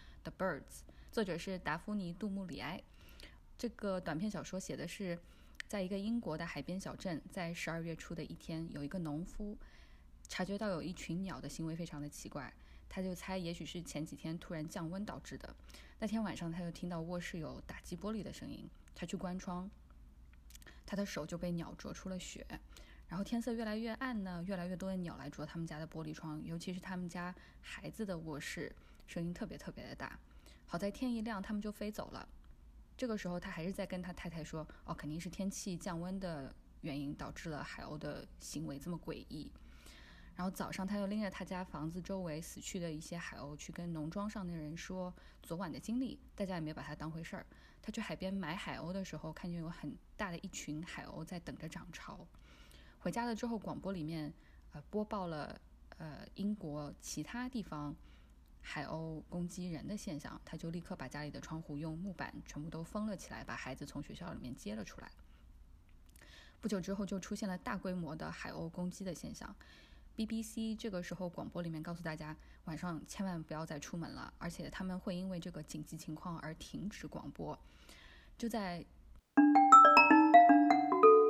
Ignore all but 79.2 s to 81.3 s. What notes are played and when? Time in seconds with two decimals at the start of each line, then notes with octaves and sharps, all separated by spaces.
79.37 D4
79.55 G5
79.72 E6
79.85 D5
79.97 A#5
80.11 D#4
80.34 F5
80.49 D4
80.70 F#5
80.92 F#4
81.03 A4